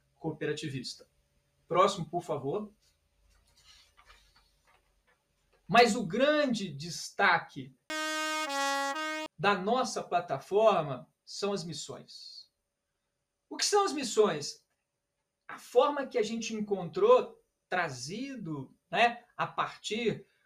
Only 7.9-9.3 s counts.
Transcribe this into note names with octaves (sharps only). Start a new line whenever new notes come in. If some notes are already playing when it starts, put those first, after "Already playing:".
Already playing: D#4
C#4
D#4